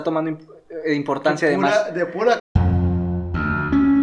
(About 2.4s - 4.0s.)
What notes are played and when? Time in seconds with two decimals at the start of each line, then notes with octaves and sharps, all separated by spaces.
2.55 F2
3.34 D2
3.72 C#4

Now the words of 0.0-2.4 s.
tomando imp- eh, importancia de pura, de pura